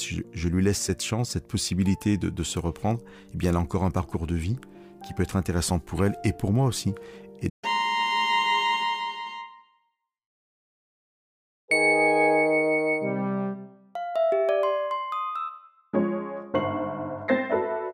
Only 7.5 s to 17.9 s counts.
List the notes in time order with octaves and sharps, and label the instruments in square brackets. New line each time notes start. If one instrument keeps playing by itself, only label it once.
[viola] A#5 C6
[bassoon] D#3 [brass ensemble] G#4 B4 G#5 [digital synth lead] C#7
[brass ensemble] C3 G3
[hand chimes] F5
E5
G4
D5
C6
C6
D#6
E6
[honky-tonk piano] F3 G#3 C#4 C#5
G1 G#2 C5 C#6 C7 F#7
C4 C5 A6 A#6 C7
F#4 A4 B4 D5 E5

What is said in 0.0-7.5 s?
si je, je, lui laisse cette chance, cette possibilité de, de se reprendre, eh bien elle a encore un parcours de vie qui peut être intéressant pour elle et pour moi aussi. Et